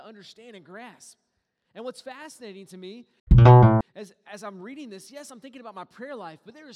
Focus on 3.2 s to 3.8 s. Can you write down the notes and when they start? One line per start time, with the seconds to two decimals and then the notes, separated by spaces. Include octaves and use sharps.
3.31 B2
3.38 A#2
3.45 B2
3.62 A2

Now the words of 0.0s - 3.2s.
to understand and grasp. And what's fascinating to me